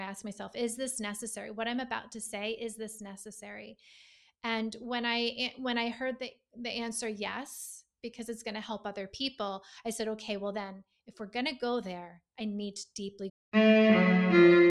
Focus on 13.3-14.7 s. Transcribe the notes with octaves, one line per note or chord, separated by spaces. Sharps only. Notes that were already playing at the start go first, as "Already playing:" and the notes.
A3
F#3
F3 F4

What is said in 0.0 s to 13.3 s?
asked myself is this necessary? What I'm about to say, is this necessary? And when I when I heard the the answer yes, because it's going to help other people, I said, okay, well then if we're going to go there, I need to deeply